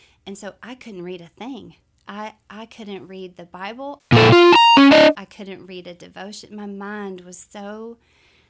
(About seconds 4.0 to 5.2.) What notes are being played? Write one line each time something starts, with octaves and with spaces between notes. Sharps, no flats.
A#2 A4
F4
A5 A#5
C#4
D4 D#5